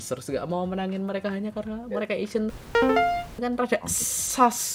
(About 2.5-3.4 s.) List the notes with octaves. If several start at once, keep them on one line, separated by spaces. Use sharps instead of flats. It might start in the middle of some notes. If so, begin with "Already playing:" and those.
A#4
C4
A4
F5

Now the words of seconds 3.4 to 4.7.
kan rada sas